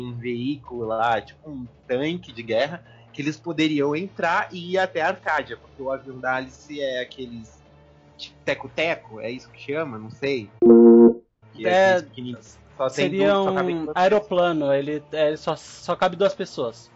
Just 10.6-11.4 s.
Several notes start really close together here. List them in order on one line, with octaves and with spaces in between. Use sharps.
F4 A#3 A#4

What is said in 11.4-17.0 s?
Que é, é só Seria duas, um aeroplano, ele, é, só, só cabe duas pessoas.